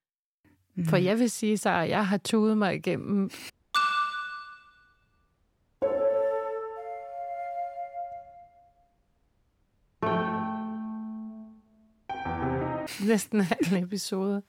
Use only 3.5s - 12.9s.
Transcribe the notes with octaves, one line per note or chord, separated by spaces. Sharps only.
D6 F#6 E7
A4 C#5
F5
A3 G5
G5
E2
C3
D#4